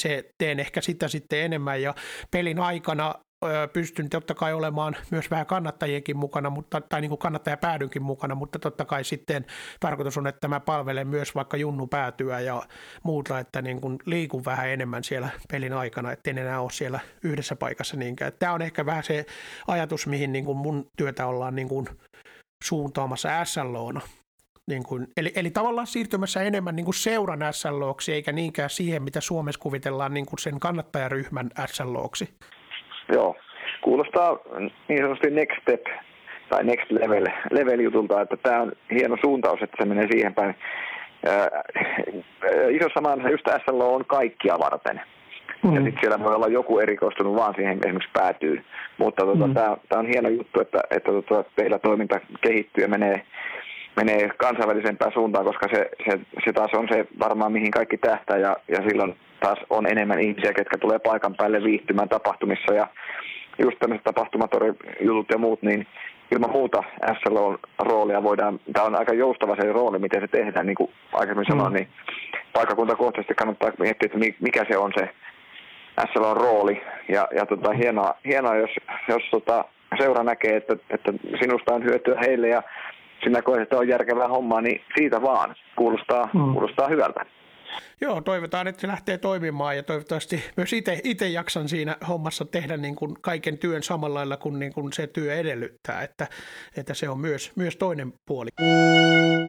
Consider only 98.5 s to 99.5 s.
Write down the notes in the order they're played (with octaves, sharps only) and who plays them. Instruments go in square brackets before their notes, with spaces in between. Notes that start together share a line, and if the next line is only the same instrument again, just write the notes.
[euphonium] E3 [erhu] F#5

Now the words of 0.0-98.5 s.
se teen ehkä sitä sitten enemmän ja pelin aikana pystyn totta kai olemaan myös vähän kannattajienkin mukana, mutta, tai niin kuin kannattajapäädynkin mukana, mutta totta kai sitten tarkoitus on, että mä palvelen myös vaikka junnu päätyä ja muuta, että niin kuin liikun vähän enemmän siellä pelin aikana, että en enää ole siellä yhdessä paikassa niinkään. Tämä on ehkä vähän se ajatus, mihin niin kuin mun työtä ollaan niin kuin suuntaamassa SLOna. Niin kuin, eli, eli tavallaan siirtymässä enemmän niin kuin seuran SLOksi, eikä niinkään siihen, mitä Suomessa kuvitellaan niin kuin sen kannattajaryhmän SLOksi. Joo, kuulostaa niin sanotusti next step tai next level, level jutulta, että tämä on hieno suuntaus, että se menee siihen päin. isossa maailmassa just SLO on kaikkia varten. Mm. Ja sitten siellä voi olla joku erikoistunut vaan siihen esimerkiksi päätyy. Mutta tota, mm. tämä on hieno juttu, että, että tota, teillä toiminta kehittyy ja menee, menee kansainvälisempään suuntaan, koska se, se, se taas on se varmaan mihin kaikki tähtää ja, ja silloin taas on enemmän ihmisiä, ketkä tulee paikan päälle viihtymään tapahtumissa ja just tämmöiset tapahtumatori-jutut ja muut, niin ilman muuta SLOn roolia voidaan, tämä on aika joustava se rooli, miten se tehdään, niin kuin aikaisemmin mm. sanoin, niin paikakuntakohtaisesti kannattaa miettiä, että mikä se on se SLOn rooli. Ja, ja tota, hienoa, hienoa, jos, jos tota, seura näkee, että, että sinusta on hyötyä heille ja sinä koet, että on järkevää hommaa, niin siitä vaan. Kuulostaa, mm. kuulostaa hyvältä. Joo, toivotaan, että se lähtee toimimaan ja toivottavasti myös itse jaksan siinä hommassa tehdä niin kuin kaiken työn samalla lailla kuin, niin kuin se työ edellyttää, että, että se on myös, myös toinen puoli